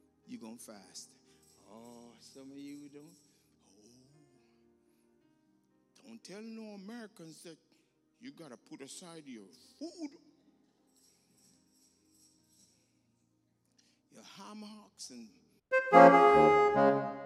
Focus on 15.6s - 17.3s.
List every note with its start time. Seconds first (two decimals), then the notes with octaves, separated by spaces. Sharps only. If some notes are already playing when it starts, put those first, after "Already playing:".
15.72 C5
15.92 F3 A#3 C#4 G#4
16.13 G#4
16.33 D#2
16.75 C#3 G#3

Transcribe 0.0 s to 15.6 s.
you're going to fast. Oh, some of you don't. Oh. Don't tell no Americans that you got to put aside your food, your ham hocks and